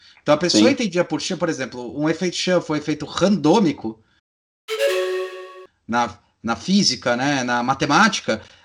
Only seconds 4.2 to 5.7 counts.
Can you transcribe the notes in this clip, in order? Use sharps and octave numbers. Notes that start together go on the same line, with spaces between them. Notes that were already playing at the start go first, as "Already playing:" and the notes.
A4
C#5
F#4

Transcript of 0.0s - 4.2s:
Então a pessoa Sim. entendia por shuffle, por exemplo, um efeito shuffle, um efeito randômico